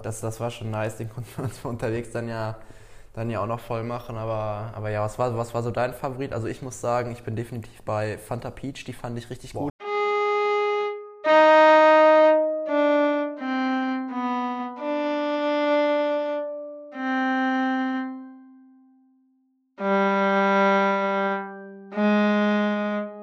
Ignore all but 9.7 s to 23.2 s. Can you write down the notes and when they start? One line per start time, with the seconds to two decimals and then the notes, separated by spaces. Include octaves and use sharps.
9.84 G#4
11.26 D#4
12.68 D4
13.40 C4
14.12 B3
14.82 D4
16.96 C4
19.81 G3
21.94 G#3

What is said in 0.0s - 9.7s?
Das, das war schon nice, den konnten wir uns unterwegs dann ja, dann ja auch noch voll machen. Aber, aber ja, was war, was war so dein Favorit? Also ich muss sagen, ich bin definitiv bei Fanta Peach, die fand ich richtig Boah.